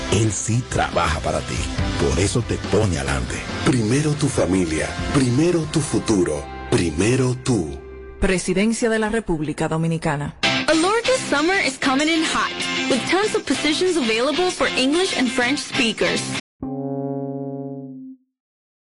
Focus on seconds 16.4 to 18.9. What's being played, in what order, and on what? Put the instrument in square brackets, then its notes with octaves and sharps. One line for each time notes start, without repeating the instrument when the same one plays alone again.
[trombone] C#3 [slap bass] C4